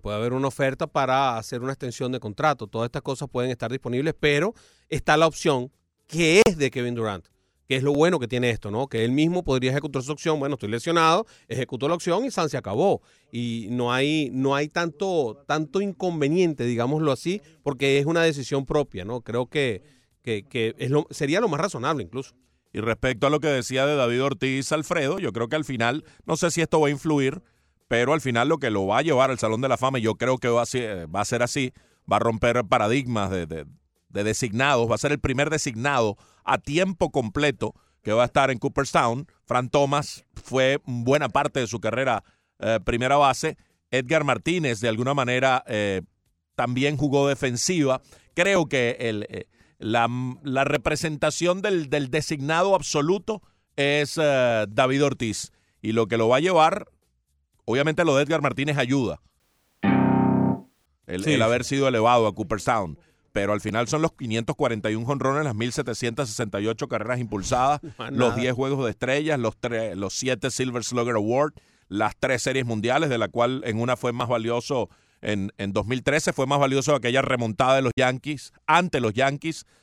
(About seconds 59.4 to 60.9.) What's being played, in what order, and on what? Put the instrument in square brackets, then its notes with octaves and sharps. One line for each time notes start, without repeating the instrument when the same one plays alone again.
[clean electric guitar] G2 C3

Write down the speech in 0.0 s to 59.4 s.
Puede haber una oferta para hacer una extensión de contrato. Todas estas cosas pueden estar disponibles, pero está la opción que es de Kevin Durant. Que es lo bueno que tiene esto, ¿no? Que él mismo podría ejecutar su opción. Bueno, estoy lesionado, ejecuto la opción y San se acabó. Y no hay, no hay tanto, tanto inconveniente, digámoslo así, porque es una decisión propia, ¿no? Creo que, que, que es lo, sería lo más razonable incluso. Y respecto a lo que decía de David Ortiz Alfredo, yo creo que al final, no sé si esto va a influir, pero al final lo que lo va a llevar al Salón de la Fama, y yo creo que va a ser, va a ser así, va a romper paradigmas de- de designados, va a ser el primer designado a tiempo completo que va a estar en Cooperstown. Fran Thomas fue buena parte de su carrera eh, primera base. Edgar Martínez, de alguna manera, eh, también jugó defensiva. Creo que el, eh, la, la representación del, del designado absoluto es David Ortiz. Y lo que lo va a llevar, obviamente lo de Edgar Martínez ayuda,